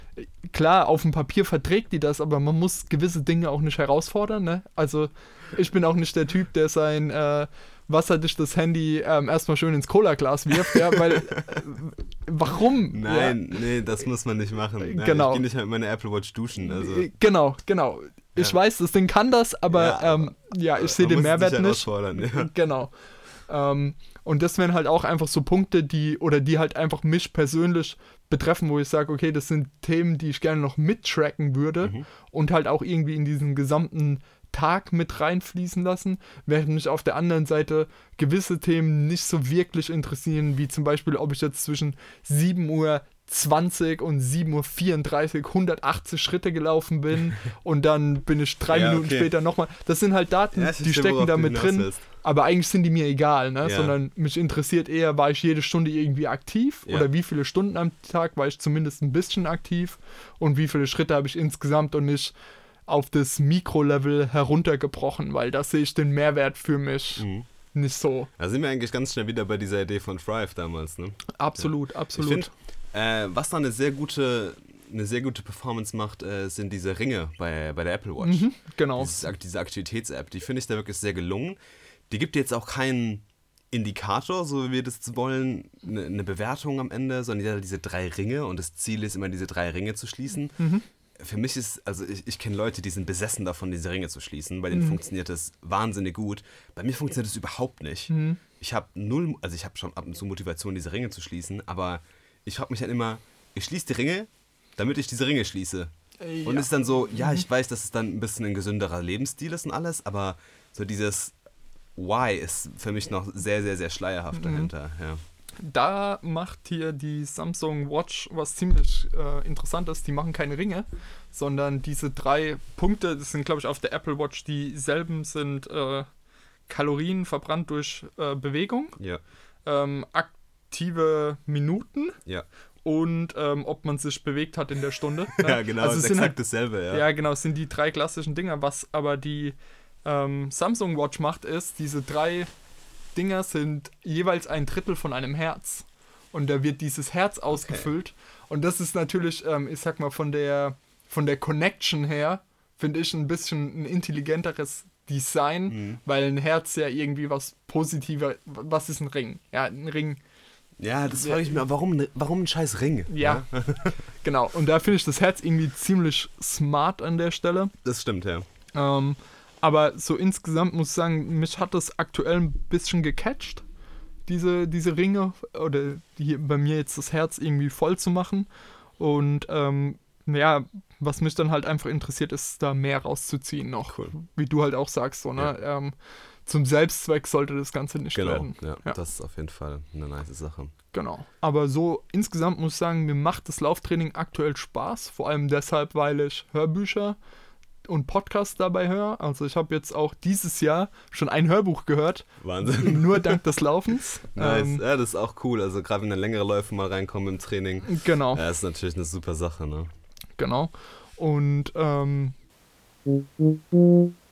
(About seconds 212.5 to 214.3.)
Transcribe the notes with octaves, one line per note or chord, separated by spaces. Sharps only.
C#3
D#3
F3